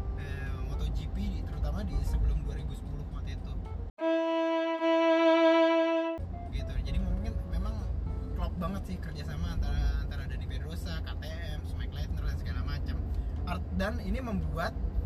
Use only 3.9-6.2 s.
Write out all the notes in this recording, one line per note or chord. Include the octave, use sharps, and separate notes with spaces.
E4
E4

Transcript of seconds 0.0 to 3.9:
uh, MotoGP terutama di sebelum 2010 waktu itu